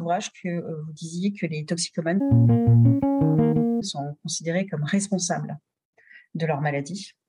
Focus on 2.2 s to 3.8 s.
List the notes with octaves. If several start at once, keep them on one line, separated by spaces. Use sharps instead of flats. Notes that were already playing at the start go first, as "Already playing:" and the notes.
Already playing: C#4
A#2
A#3
A#2
C#4
C#4
D#3
A#3
A#3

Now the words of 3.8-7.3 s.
sont considérés comme responsables de leur maladie